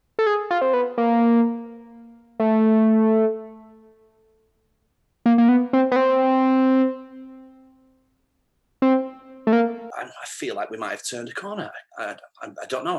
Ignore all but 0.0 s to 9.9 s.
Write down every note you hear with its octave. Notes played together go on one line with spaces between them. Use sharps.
A4
G#4
F4
C4
B3
A#3
A3
A#3
A#3
B3
C4
B3
C4
C4
A3
A#3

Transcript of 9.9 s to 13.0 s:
And I feel like we might have turned a corner. I, I, I don't know.